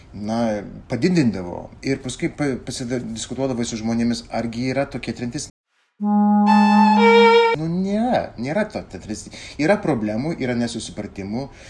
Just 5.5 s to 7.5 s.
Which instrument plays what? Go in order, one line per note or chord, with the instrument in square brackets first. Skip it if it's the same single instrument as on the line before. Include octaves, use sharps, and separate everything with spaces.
[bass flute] G#3
[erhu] A5
A#4